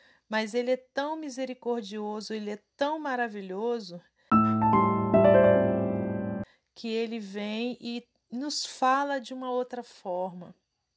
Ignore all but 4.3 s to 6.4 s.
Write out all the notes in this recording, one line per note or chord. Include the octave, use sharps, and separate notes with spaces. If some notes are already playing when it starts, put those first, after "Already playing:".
A2 E6
A5
G3 C6
G3 E5
D5
C5
D5
C4